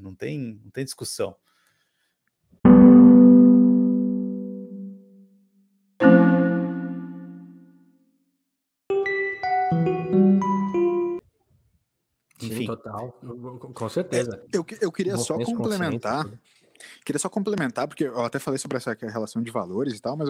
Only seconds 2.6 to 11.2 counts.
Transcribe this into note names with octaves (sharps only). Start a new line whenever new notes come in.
G3 A3 B3
F3 A3 C4 C#4 E4 C5
G4
B6
F#5
E3
F#4
G3
B5
F4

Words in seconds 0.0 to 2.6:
Não tem, não tem discussão.